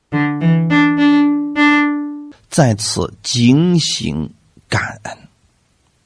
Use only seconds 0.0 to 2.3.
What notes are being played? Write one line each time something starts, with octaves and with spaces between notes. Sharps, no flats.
D3
E3
D4
D4
D4